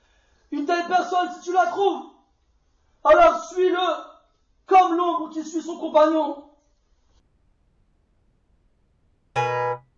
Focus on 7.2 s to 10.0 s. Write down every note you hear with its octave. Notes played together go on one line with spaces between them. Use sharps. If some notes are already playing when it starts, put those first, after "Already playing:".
B2 A#4 B4 G#5